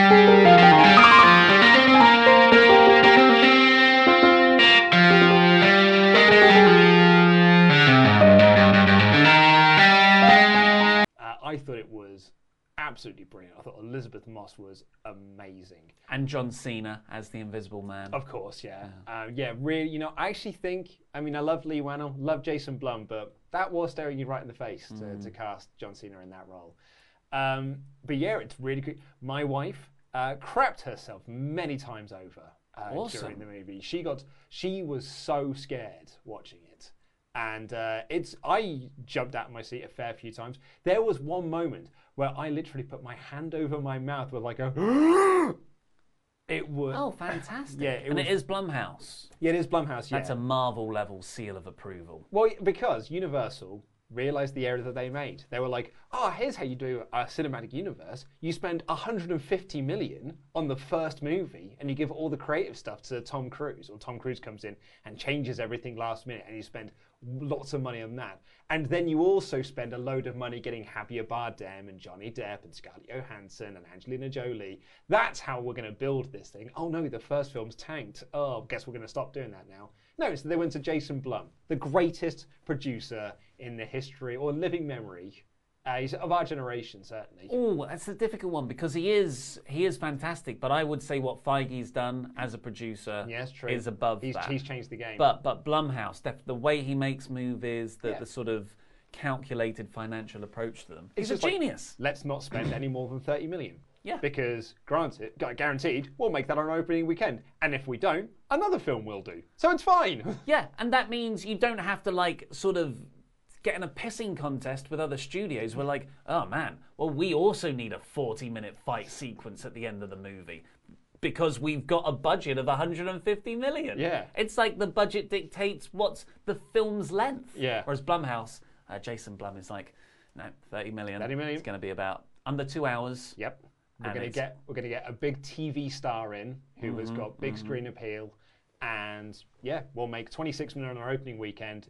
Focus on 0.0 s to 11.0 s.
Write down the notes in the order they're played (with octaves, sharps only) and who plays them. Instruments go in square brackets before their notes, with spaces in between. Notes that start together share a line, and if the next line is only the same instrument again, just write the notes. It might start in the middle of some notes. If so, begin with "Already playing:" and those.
Already playing: [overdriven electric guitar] G3 [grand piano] G4
[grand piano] G#4
A#4
[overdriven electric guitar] F3 [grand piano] F5
[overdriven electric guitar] F3 [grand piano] G5
[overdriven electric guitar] D#3
[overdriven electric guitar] G3 [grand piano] G#5
[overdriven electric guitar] A#3 [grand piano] D#6
[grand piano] D6
C6
[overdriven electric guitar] F3 [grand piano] D6
[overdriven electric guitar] G3
A#3
C4
C4
[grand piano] G#5
[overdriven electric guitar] A#3 [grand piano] A#5
[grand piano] C5
[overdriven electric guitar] A#3 [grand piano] A#4
[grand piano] G4
G4
[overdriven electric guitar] A#3 [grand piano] G4
[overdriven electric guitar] C4
A#3
C4
[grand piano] F4
F4
[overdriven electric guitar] A#3
F3
[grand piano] G4
F4
G4
[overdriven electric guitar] G3
[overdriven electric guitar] G#3 [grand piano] A#4
[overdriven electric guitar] G#3 [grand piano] G#4
[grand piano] G4
[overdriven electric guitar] G3
[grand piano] G#4
[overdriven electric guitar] F3
D3
C3
G#2
[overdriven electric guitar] G2 [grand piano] D#5
[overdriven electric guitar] G#2
G2
G2
G2
G#2
D3
D#3
G3
[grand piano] F5
[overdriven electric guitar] G#3 [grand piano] G5
[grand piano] G#5
A#5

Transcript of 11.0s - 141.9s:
Uh, I thought it was absolutely brilliant. I thought Elisabeth Moss was amazing. And John Cena as the Invisible Man. Of course, yeah. Uh, yeah, really, you know, I actually think, I mean, I love Leigh Whannell, love Jason Blum, but that was staring you right in the face to, Mm. to cast John Cena in that role. Um, but yeah, it's really good. My wife uh, crapped herself many times over uh, Awesome. during the movie. She got, she was so scared watching it. And uh, it's, I jumped out of my seat a fair few times. There was one moment where I literally put my hand over my mouth with like a, it was, Oh, fantastic. Yeah, it and was- it is Blumhouse. yeah, it is Blumhouse. Yeah. That's a Marvel level seal of approval. Well, because Universal realized the error that they made. They were like, oh, here's how you do a cinematic universe. You spend 150 million on the first movie and you give all the creative stuff to Tom Cruise, or Tom Cruise comes in and changes everything last minute and you spend lots of money on that. And then you also spend a load of money getting Javier Bardem and Johnny Depp and Scarlett Johansson and Angelina Jolie. That's how we're going to build this thing. Oh no, the first film's tanked. Oh, guess we're going to stop doing that now. No, so they went to Jason Blum, the greatest producer in the history or living memory uh, he's of our generation, certainly. Oh, that's a difficult one because he is he is fantastic. But I would say what Feige's done as a producer yes, true. is above he's, that. He's changed the game. But but Blumhouse, the way he makes movies, the, Yeah. the sort of calculated financial approach to them, It's he's a just like, genius. let's not spend any more than 30 million. Yeah. Because granted, guaranteed, we'll make that on opening weekend. And if we don't, another film will do. So it's fine. Yeah, and that means you don't have to like sort of get in a pissing contest with other studios. We're like, oh man, well we also need a 40 minute fight sequence at the end of the movie. Because we've got a budget of 150 million. Yeah. It's like the budget dictates what's the film's length. Yeah. Whereas Blumhouse, uh, Jason Blum is like, no, 30 million. 30 million. It's going to be about under two hours. Yep. We're going to get we're going to get a big TV star in who has Mhm, got big mhm. screen appeal, and yeah, we'll make 26 million on our opening weekend.